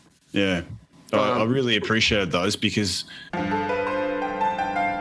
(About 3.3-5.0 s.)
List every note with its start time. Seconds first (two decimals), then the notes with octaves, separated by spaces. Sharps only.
3.33 G2 F3
3.51 A4
3.69 B4
3.87 C5
4.22 G5
4.41 A5
4.58 G5
4.76 F5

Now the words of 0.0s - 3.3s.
Yeah, um, I, I, um, really appreciated those because